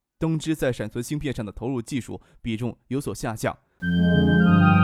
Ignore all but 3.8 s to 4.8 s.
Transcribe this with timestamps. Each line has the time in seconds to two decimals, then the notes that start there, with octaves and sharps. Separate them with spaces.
3.81 F2 G6
3.97 G#3
4.13 D3
4.29 F3 G6
4.40 F6
4.45 G2 D#6
4.60 F3 G5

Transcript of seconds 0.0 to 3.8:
东芝在闪存芯片上的投入技术比重有所下降。